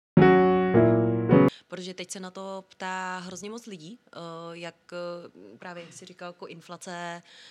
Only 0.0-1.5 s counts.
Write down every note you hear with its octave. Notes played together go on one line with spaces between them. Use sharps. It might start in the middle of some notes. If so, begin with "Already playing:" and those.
F#3 C#4 F#4
A#2 A#3 E4
C#3 F#3 B3 F#4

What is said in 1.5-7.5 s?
Protože teď se na to ptá hrozně moc lidí, jak právě, jak si říkal, jako inflace,